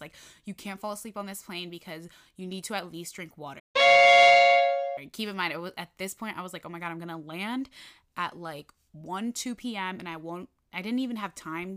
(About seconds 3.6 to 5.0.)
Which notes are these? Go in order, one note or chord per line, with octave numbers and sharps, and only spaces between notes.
C#5 F5